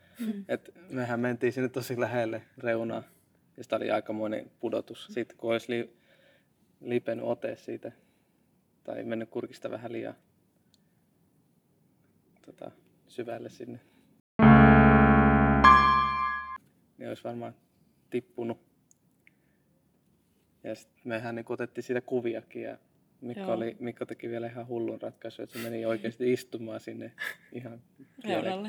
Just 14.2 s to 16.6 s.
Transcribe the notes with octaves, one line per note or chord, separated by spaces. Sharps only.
C#2 A3
C6 D6 G#6